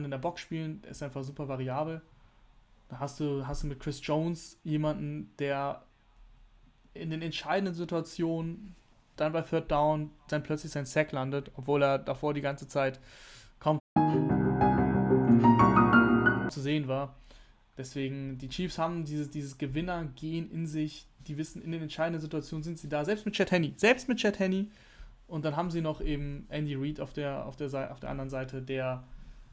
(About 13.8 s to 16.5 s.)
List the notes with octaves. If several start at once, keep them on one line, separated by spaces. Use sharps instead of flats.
D#3 G#5
C3
C2
C3
C2 G#5
C2
C2
C3
A#2
A#2 A#5
C2 C#6
A#2 D#6
A#2 F6
A#2
F#6